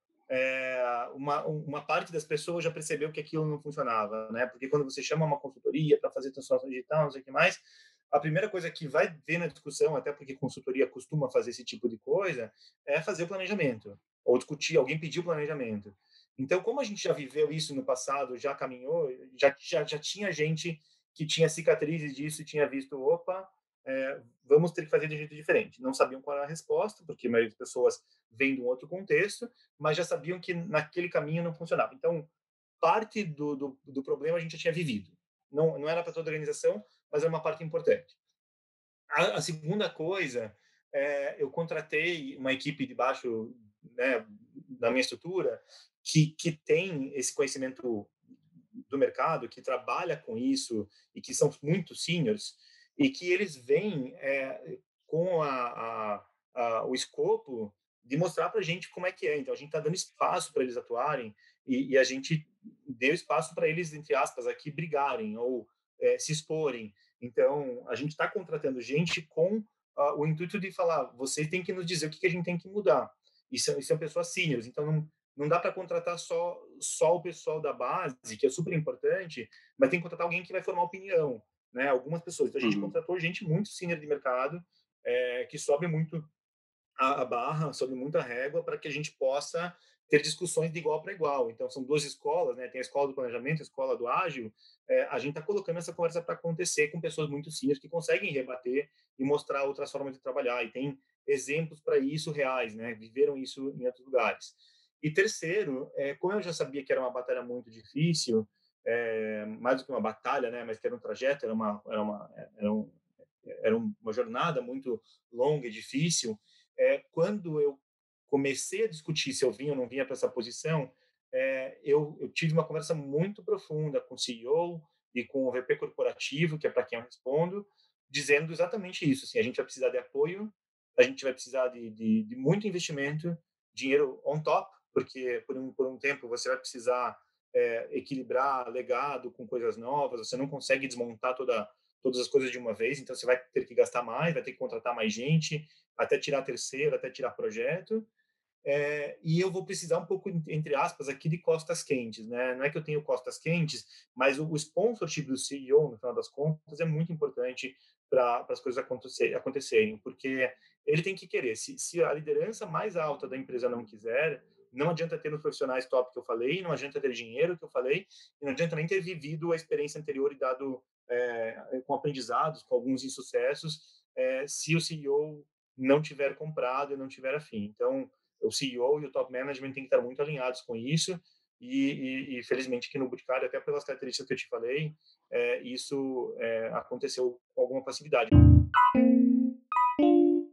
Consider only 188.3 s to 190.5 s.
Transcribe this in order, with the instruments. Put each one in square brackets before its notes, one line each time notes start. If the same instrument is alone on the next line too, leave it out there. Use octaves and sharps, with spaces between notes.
[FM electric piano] E2 A2 C3 E3 D4
B5 C6 D#6 E6 F#6
A#3 C4
B5 D#6
D4 F4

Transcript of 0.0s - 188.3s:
é, uma, uma parte das pessoas já percebeu que aquilo não funcionava, né? Porque quando você chama uma consultoria para fazer transformação digital, não sei o que mais, a primeira coisa que vai ver na discussão, até porque consultoria costuma fazer esse tipo de coisa, é fazer o planejamento, ou discutir, alguém pediu planejamento. Então, como a gente já viveu isso no passado, já caminhou, já, já, já tinha gente que tinha cicatrizes disso e tinha visto, opa, é, vamos ter que fazer de jeito diferente. Não sabiam qual era a resposta, porque a maioria das pessoas vem de um outro contexto, mas já sabiam que naquele caminho não funcionava. Então, parte do, do, do problema a gente já tinha vivido. Não, não era para toda a organização, mas é uma parte importante. A, a segunda coisa, é, eu contratei uma equipe de baixo né, da minha estrutura que, que tem esse conhecimento do mercado, que trabalha com isso e que são muito seniors e que eles vêm é, com a, a, a, o escopo de mostrar para a gente como é que é. Então, a gente está dando espaço para eles atuarem e, e, a gente deu espaço para eles, entre aspas, aqui brigarem ou é, se exporem. Então, a gente está contratando gente com uh, o intuito de falar, vocês têm que nos dizer o que, que a gente tem que mudar. E são, e são pessoas seniors, então não, não dá para contratar só, só o pessoal da base, que é super importante, mas tem que contratar alguém que vai formar opinião, né? Algumas pessoas. Então, a gente uhum. contratou gente muito senior de mercado, é, que sobe muito a, a barra, sobe muita régua, para que a gente possa ter discussões de igual para igual. Então, são duas escolas, né? Tem a escola do planejamento, a escola do ágil. É, a gente está colocando essa conversa para acontecer com pessoas muito seniors que conseguem rebater e mostrar outras formas de trabalhar. E tem exemplos para isso reais, né? Viveram isso em outros lugares. E terceiro, é, como eu já sabia que era uma batalha muito difícil, é, mais do que uma batalha, né? Mas que era um trajeto, era uma, era uma, era um, era uma jornada muito longa e difícil. É, quando eu comecei a discutir se eu vinha ou não vinha para essa posição, é, eu, eu, tive uma conversa muito profunda com o CEO e com o VP corporativo, que é para quem eu respondo, dizendo exatamente isso. Assim, a gente vai precisar de apoio, a gente vai precisar de, de, de muito investimento, dinheiro on top, porque por um, por um tempo você vai precisar é, equilibrar legado com coisas novas, você não consegue desmontar toda, todas as coisas de uma vez, então você vai ter que gastar mais, vai ter que contratar mais gente, até tirar terceiro, até tirar projeto. É, e eu vou precisar um pouco, entre aspas, aqui de costas quentes, né? Não é que eu tenho costas quentes, mas o, o sponsorship do CEO, no final das contas, é muito importante para as coisas acontecer, acontecerem, porque ele tem que querer. Se, se a liderança mais alta da empresa não quiser, não adianta ter os profissionais top que eu falei, não adianta ter dinheiro que eu falei, e não adianta nem ter vivido a experiência anterior e dado é, com aprendizados, com alguns insucessos, é, se o CEO não tiver comprado e não tiver afim. Então, o CEO e o top management têm que estar muito alinhados com isso e, e, e felizmente aqui no Boticário, até pelas características que eu te falei, é, isso é, aconteceu com alguma facilidade.